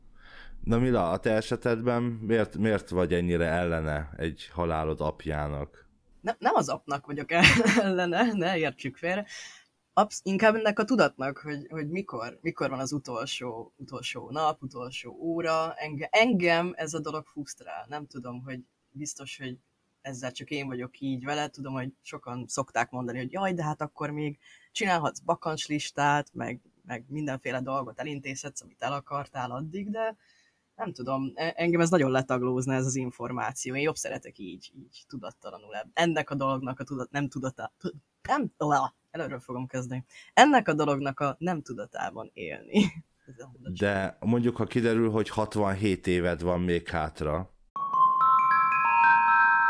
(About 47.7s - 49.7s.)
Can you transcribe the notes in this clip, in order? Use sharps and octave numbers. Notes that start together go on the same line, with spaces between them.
C#6
C6
E6
D7
G#6
D#7
A#5
G6
E6
E6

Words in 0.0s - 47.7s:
Na Mila, a te esetedben miért, miért vagy ennyire ellene egy halálod apjának? Ne, nem az apnak vagyok ellene, ne értsük félre. Absz- inkább ennek a tudatnak, hogy, hogy mikor, mikor van az utolsó, utolsó nap, utolsó óra. Enge, engem ez a dolog fusztrál. Nem tudom, hogy biztos, hogy ezzel csak én vagyok így vele. Tudom, hogy sokan szokták mondani, hogy jaj, de hát akkor még csinálhatsz bakancslistát, meg, meg mindenféle dolgot elintézhetsz, amit el akartál addig, de nem tudom, e, engem ez nagyon letaglózna ez az információ. Én jobb szeretek így, így tudattalanul. Ennek a dolognak a tudat, nem tudata, nem, előről fogom kezdeni. Ennek a dolognak a nem tudatában élni. De mondjuk, ha kiderül, hogy 67 éved van még hátra,